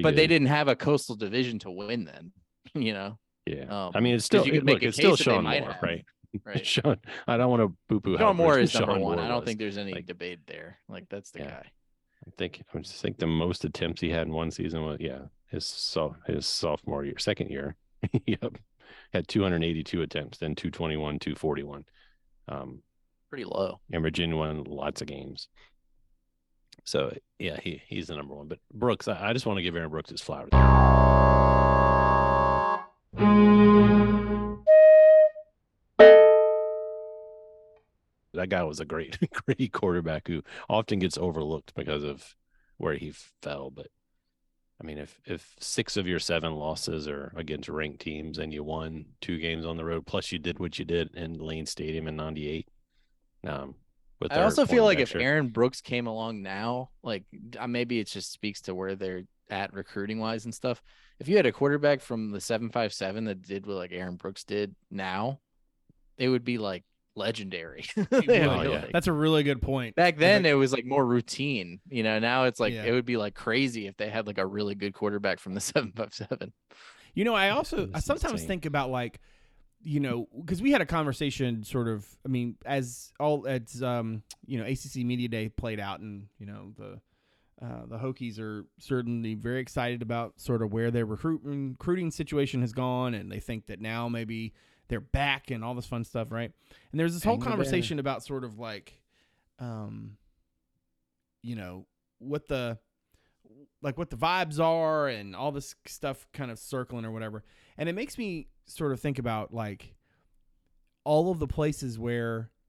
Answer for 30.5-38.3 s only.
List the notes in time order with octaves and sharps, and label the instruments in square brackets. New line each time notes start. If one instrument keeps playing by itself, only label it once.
[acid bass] C2 [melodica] F#3 G#3 C#5
[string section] A#1 G#3
[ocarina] D#5
[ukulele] A4 D#5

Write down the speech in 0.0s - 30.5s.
But good. they didn't have a coastal division to win then, you know. Yeah, Um, I mean, it's still you could it- make look, it's still Shawn Moore, have. right? Right. Shawn, I don't want to boo boo. Shawn Moore is number Shawn one. Moore I don't was. think there's any Like, debate there. Like that's the Yeah. guy. I think I just think the most attempts he had in one season was yeah his so his sophomore year, second year. yep. had 282 attempts, then 221, 241. Um, Pretty low. and Virginia won lots of games. So yeah, he he's the number one. But Brooks, I, I just want to give Aaron Brooks his flowers.